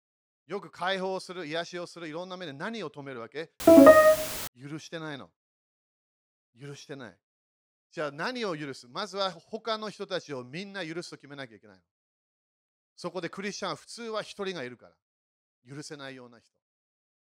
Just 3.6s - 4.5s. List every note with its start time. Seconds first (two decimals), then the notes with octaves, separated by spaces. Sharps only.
3.67 E4
3.77 C#4
3.86 D#5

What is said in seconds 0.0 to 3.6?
よく解放する、癒しをする、いろんな目で何を止めるわけ？